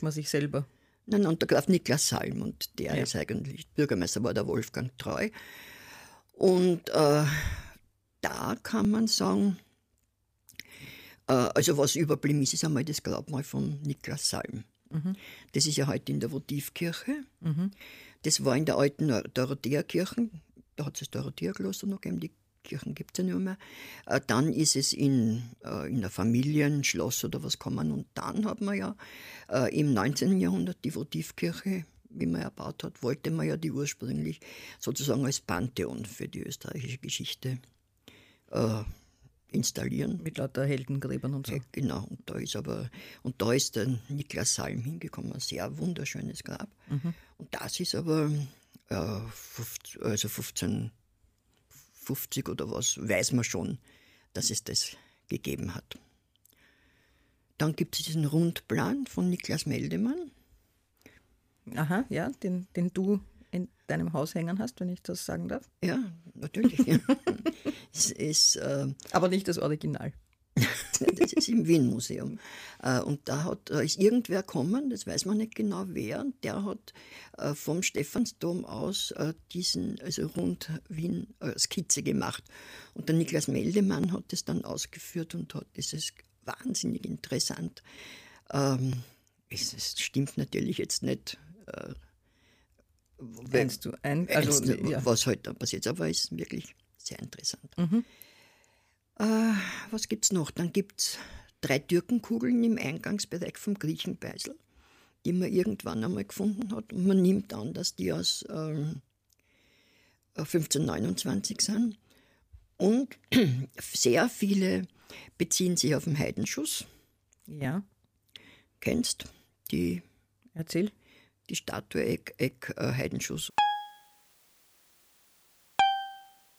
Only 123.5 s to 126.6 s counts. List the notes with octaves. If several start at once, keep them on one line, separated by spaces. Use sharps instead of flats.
G#5
G5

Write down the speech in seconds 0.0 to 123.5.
man sich selber. Nein, und der Graf Niklas Salm, und der ja. ist eigentlich, Bürgermeister war der Wolfgang Treu. Und äh, da kann man sagen, Äh, also was überblieben ist, ist einmal das Grabmal von Niklas Salm. Mhm. Das ist ja heute in der Votivkirche. Mhm. Das war in der alten Dorothea-Kirche. Da hat es das Dorothea-Kloster noch gegeben, die Kirchen gibt es ja nicht mehr. Äh, dann ist es in, äh, in ein Familienschloss oder was kommen. Und dann hat man ja äh, im 19. Jahrhundert die Votivkirche, wie man erbaut hat, wollte man ja die ursprünglich sozusagen als Pantheon für die österreichische Geschichte äh, installieren. Mit lauter Heldengräbern und so. Ja, genau, und da ist aber, und da ist der Niklas Salm hingekommen, ein sehr wunderschönes Grab. Mhm. Und das ist aber äh, 15, also 15 50 oder was, weiß man schon, dass es das gegeben hat. Dann gibt es diesen Rundplan von Niklas Meldemann. Aha, ja, den, den du in deinem Haus hängen hast, wenn ich das sagen darf. Ja, natürlich. es ist, äh, Aber nicht das Original. das ist im Wien-Museum. Äh, und da hat, ist irgendwer gekommen, das weiß man nicht genau wer, und der hat äh, vom Stephansdom aus äh, diesen, also rund Wien, Skizze gemacht. Und der Niklas Meldemann hat das dann ausgeführt und hat, ist wahnsinnig interessant. Ähm, es, es stimmt natürlich jetzt nicht. Meinst du ein, also, ja. was heute halt passiert, aber es ist wirklich sehr interessant. Mhm. Äh, was gibt's noch? Dann gibt's drei Türkenkugeln im Eingangsbereich vom Griechenbeisel, die man irgendwann einmal gefunden hat. Und man nimmt an, dass die aus ähm, 1529 sind. Und sehr viele beziehen sich auf den Heidenschuss. Ja. Kennst die? Erzähl. Die Statue Eck, Eck äh, Heidenschuss